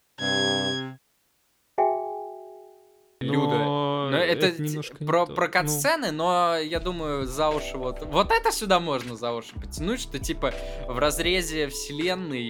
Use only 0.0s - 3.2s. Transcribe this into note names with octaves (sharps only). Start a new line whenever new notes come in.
G2 C3 G#6
F#4 G#4 E5 G5 G#5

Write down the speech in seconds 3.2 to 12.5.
Люда, Люда. но Ну, это, это немножко не про, про Ну, катсцены, но я думаю, за уши вот... Вот это сюда можно за уши потянуть, что типа в разрезе вселенной